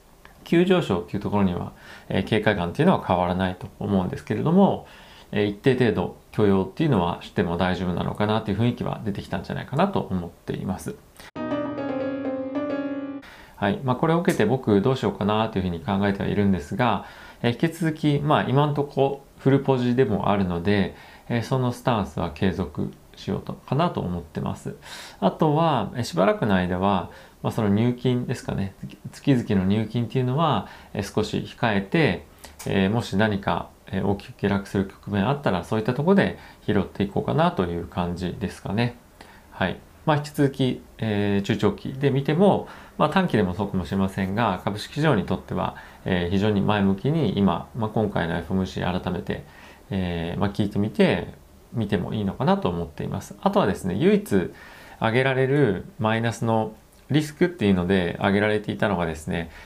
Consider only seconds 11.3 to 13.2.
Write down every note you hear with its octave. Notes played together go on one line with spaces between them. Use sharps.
E2 B2 D#4
D4
D4
C#4
C4
C#4
C4
D4
C#4